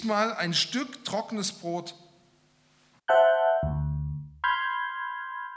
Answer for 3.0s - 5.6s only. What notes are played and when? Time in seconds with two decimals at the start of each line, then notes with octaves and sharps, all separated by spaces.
3.08 C5 E5 F#5 A5 F#6 G6
3.63 D2
4.44 B5 C6 F6 G6 G#6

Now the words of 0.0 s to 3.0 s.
mal ein Stück trockenes Brot.